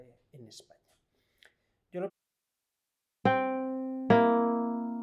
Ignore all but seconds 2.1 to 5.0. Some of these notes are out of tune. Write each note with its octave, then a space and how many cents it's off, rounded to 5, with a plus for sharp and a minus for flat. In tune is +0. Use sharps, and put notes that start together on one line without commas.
C4 +0 G5 +0
A#3 +0 E4 +0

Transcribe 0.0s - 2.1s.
eh, en España. Yo lo